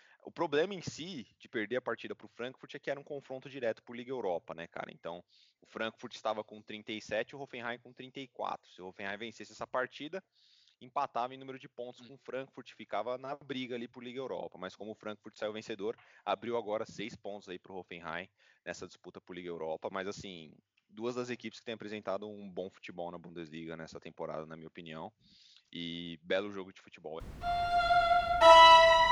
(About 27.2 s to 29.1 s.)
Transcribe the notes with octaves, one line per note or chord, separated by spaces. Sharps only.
F5
E5 B5